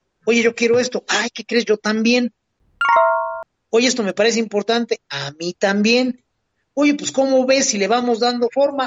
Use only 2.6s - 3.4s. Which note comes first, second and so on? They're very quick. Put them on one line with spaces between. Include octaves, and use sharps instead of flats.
F6 C#6 A#5 C6 E5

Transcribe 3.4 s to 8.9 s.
Oye, esto me parece importante. A mí también. Oye, pues ¿cómo ves si le vamos dando forma?